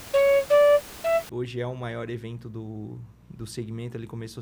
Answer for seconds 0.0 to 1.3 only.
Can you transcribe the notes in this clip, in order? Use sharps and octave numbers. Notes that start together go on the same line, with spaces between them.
C#5
D5
E5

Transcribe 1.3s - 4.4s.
hoje é o maior evento do, do segmento. Ele começou,